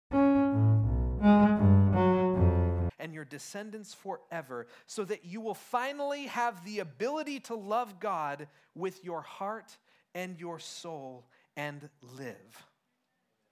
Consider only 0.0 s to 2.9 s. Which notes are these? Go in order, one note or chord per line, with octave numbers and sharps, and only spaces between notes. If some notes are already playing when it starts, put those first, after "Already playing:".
C#4
A2
B1
G#3
G2
F#3
F2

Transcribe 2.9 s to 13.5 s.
and your descendants forever, so that you will finally have the ability to love God with your heart and your soul and live.